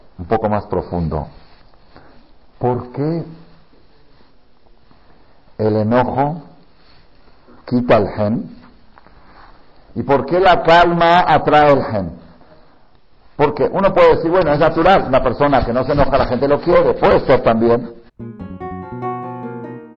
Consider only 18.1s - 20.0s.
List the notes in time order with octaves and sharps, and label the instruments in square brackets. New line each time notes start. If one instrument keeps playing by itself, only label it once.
[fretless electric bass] A#2 [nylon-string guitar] G#3
[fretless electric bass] F#2 [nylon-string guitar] C#4
[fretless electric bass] F#2
[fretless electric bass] F2 [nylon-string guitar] F#4
[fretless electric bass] F#2
[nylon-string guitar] F3
[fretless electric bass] B2
[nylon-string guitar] F#4
F3
A#3
D#4